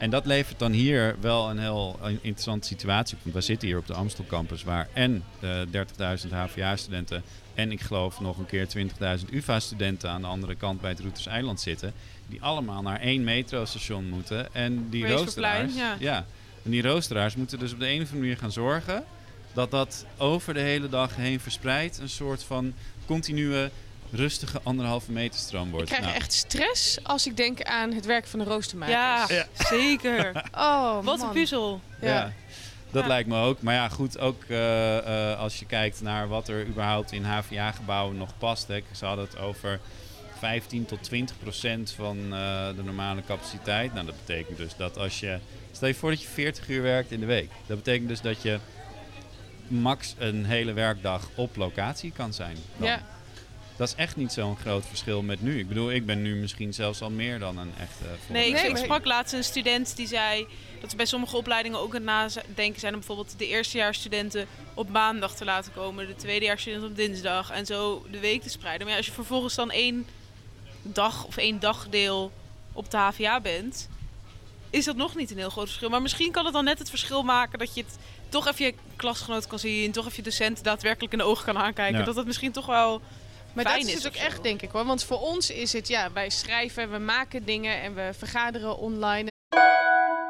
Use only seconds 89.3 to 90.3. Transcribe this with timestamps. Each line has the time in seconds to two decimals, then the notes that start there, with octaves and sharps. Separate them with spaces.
89.52 E4 F#5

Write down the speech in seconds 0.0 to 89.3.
En dat levert dan hier wel een heel eh, interessante situatie op. Want we zitten hier op de Amstel campus waar en eh 30.000 HVA-studenten en ik geloof nog een keer 20.000 UvA-studenten aan de andere kant bij het Routers Eiland zitten. Die allemaal naar één metrostation moeten. En die roosteraars, ja. en die roosteraars moeten dus op de een of andere manier gaan zorgen dat dat over de hele dag heen verspreid een soort van continue rustige anderhalve meter stroom Ik wordt. krijg Nou, echt stress als ik denk aan het werk van de roostermakers. Ja, Ja. zeker. Oh, Wat man. een puzzel. Ja. Dat Ja. lijkt me ook. Maar ja, goed, ook eh, eh, als je kijkt naar wat er überhaupt in HVA-gebouwen nog past. Hè. Ze hadden het over 15 tot 20 procent van eh, de normale capaciteit. Nou, dat betekent dus dat als je... Stel je voor dat je 40 uur werkt in de week. Dat betekent dus dat je max een hele werkdag op locatie kan zijn. dan. Ja. Dat is echt niet zo'n groot verschil met nu. Ik bedoel, ik ben nu misschien zelfs al meer dan een echte Nee, ik, sprak laatst een student die zei dat ze bij sommige opleidingen ook aan het nadenken zijn om bijvoorbeeld de eerstejaarsstudenten op maandag te laten komen, de tweedejaarsstudenten op dinsdag en zo de week te spreiden. Maar ja, als je vervolgens dan één dag of één dagdeel op de HVA bent, is dat nog niet een heel groot verschil. Maar misschien kan het dan net het verschil maken dat je het toch even je klasgenoot kan zien, toch even je docent daadwerkelijk in de ogen kan aankijken. Ja. Dat het misschien toch wel Maar fijn dat is is het ook echt, denk ik hoor. Want voor ons is het, ja, wij schrijven, we maken dingen en we vergaderen online.